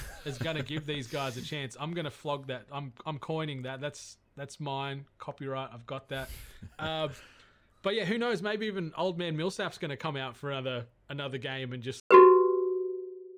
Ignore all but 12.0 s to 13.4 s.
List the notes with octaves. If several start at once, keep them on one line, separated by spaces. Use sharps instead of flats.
F#4 G4 B4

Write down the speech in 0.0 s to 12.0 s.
is going to give these guys a chance. I'm going to flog that. I'm I'm coining that. That's that's mine. Copyright. I've got that. Uh, but yeah, who knows? Maybe even old man Millsap's going to come out for another another game and just